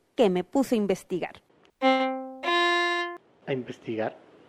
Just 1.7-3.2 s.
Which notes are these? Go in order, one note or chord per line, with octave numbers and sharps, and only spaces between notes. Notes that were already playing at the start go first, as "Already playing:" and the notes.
C4
F4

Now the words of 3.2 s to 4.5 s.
¿A investigar?